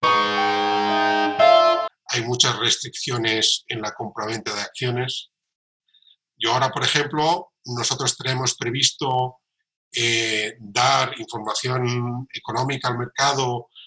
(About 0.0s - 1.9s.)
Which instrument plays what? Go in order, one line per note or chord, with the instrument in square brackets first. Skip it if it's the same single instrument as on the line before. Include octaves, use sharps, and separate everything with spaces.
[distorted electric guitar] D#4 G#4 [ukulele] B4 [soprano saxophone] C#6
[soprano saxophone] G5
[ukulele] E5
[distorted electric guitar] F4 [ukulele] A4 D5 F5 [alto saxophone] E5